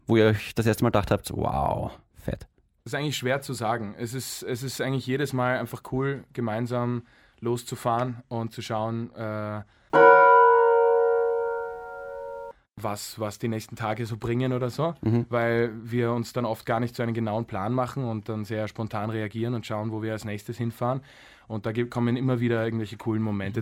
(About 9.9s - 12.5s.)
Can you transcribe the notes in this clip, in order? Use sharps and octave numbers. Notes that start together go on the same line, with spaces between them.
A#4 C#5 F#5 B5